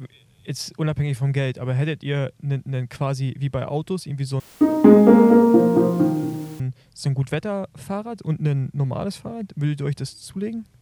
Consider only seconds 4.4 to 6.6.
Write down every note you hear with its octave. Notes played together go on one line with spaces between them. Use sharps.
D#4
G#3
A#3
A#3
F3
F3
D#3
D#3